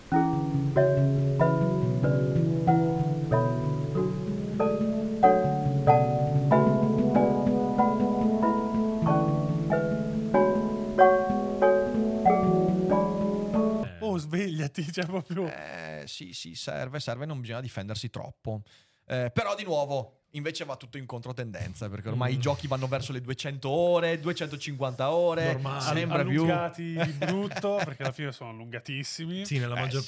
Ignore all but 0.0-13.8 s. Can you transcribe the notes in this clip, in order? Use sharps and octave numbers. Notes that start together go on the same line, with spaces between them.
E3 C#4 E4 G#4
D3
C#3
C#3 F#4 C#5 E5
C#3
C#3
E3 B4 E5 B5
F#3
B2
C#3 D4 F#4 B4 D5
E3
E3 E4 B4 F#5
D3
B2 A4 C#5 E5 B5
D3
F#3 D4 F#4 A4
G#3
G#3
A3 A4 D5 A5
A3
A3
F#3 D4 F#4 A4 C#5 F#5
D3
C#3
B2 A4 D5 F#5 A5
C#3
D3
C#3
A3 F#4 B4 E5 G#5 B5
G#3 B3
A3
G#3 B3
G#3 B3 D4 F#4 B4 D5 G#5
G#3 B3
A3 B4 D5 F#5 B5
G#3 B3
A3
A3 E4 B4 E5 B5
A3
E3
D3 C#4 G#4 D5 A5 C#6
D3
E3
G#3 B4 E5 G#5
A3
A3
G#3 B3 D4 F#4 C#5 G#5 B5
A3
F#4 C#5 F#5 C#6
G#3 B3
F#4 A4 C#5 G#5
B3
A3
F#3 G#4 D5 F#5
F#3
E3
F#3
G#3 D4 G#4 D5 G#5 B5
G#3
A3 A4 D5 A5 C#6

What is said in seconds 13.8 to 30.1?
Eh. Oh, svegliati, cioè proprio... Eh, sì, sì, serve, serve, non bisogna difendersi troppo. Eh, però di nuovo, invece va tutto in controtendenza, perché ormai Mm. i giochi vanno verso le 200 ore, 250 ore, Normale. sembra più... allungati di brutto perché alla fine sono allungatissimi. Sì, nella Eh, maggior sì.